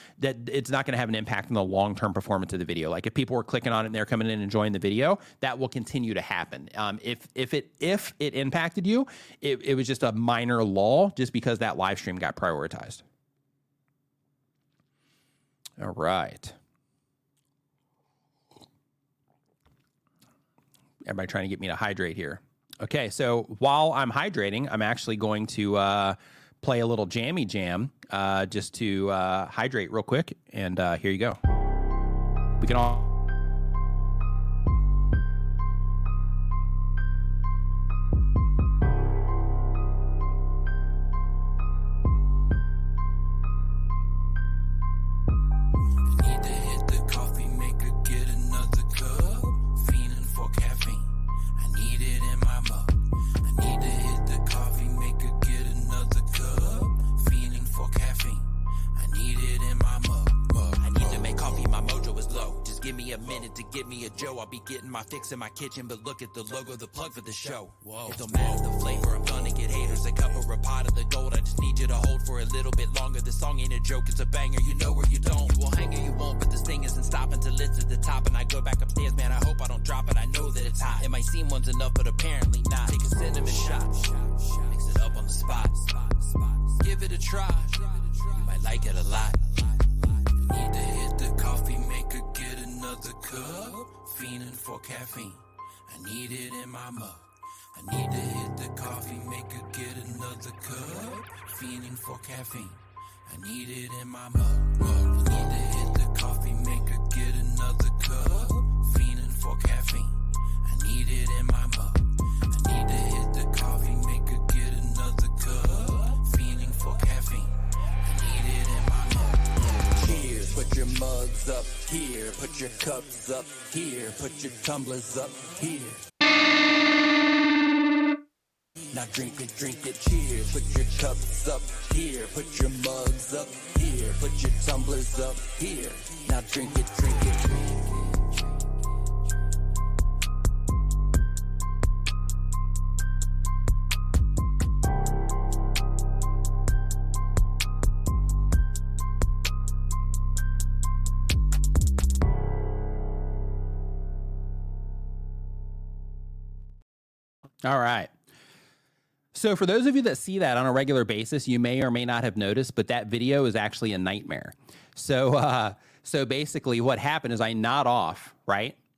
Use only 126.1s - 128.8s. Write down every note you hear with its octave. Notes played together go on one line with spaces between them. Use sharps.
D4 D#4